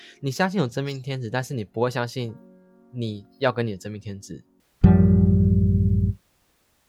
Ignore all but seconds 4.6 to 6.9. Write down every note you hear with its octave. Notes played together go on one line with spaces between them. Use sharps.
A1 F#2 F3 G3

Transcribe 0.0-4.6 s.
你相信有真命天子，但是你不会相信你要跟你的真命天子